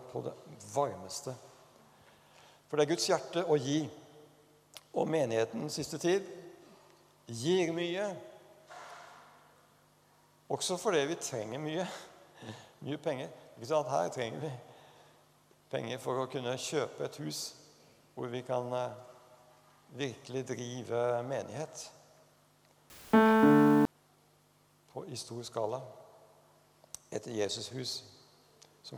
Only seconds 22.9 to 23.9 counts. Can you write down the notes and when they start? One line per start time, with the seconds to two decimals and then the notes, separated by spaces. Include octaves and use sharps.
23.13 A3
23.43 D3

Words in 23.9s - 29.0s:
på, i stor skala. Et Jesushus som